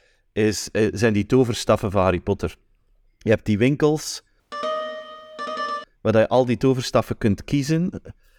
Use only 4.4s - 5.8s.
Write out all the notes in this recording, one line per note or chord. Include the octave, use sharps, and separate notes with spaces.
D5
D#5
D5
D#5
D5
D5